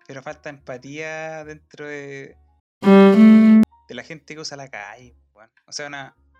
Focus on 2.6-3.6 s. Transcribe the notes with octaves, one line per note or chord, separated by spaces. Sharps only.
G3
A3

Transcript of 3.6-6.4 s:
de la gente que usa la calle. O sea, una,